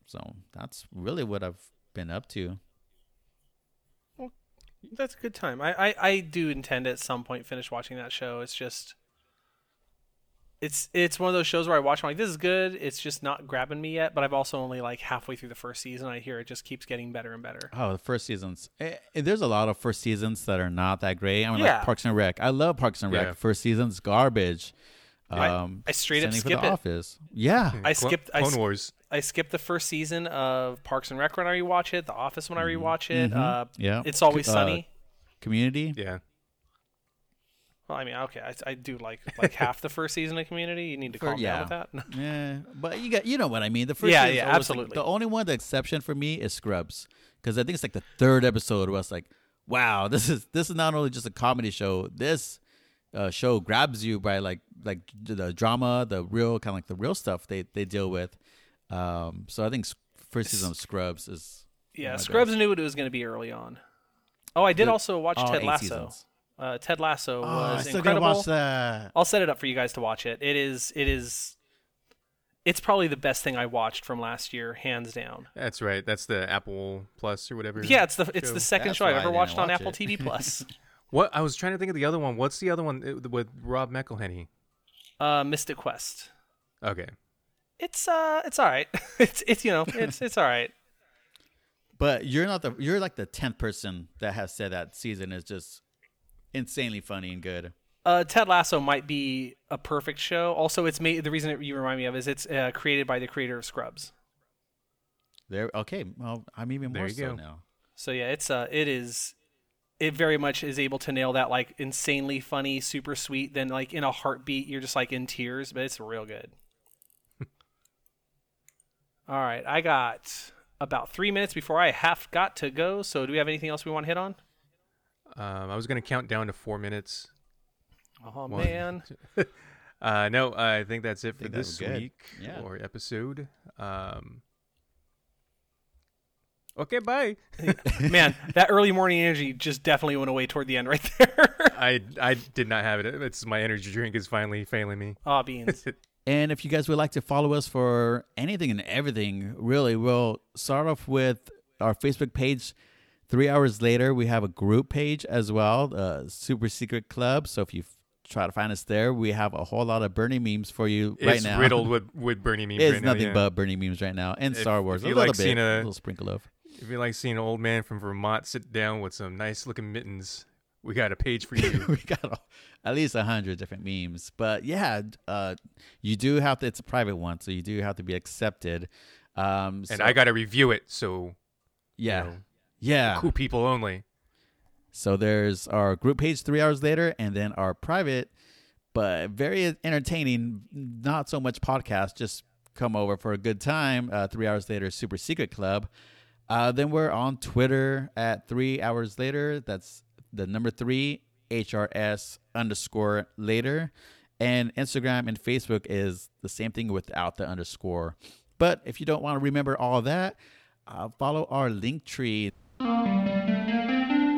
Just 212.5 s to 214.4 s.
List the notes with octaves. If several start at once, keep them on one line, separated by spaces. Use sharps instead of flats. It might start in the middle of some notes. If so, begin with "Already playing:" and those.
C4
A#3
G3
G3
A3
A#3
C4
D4